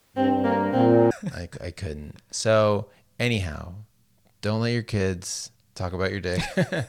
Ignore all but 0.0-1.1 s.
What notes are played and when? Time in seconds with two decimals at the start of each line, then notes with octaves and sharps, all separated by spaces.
0.16 G2 C4
0.44 A#3
0.72 A#2 C4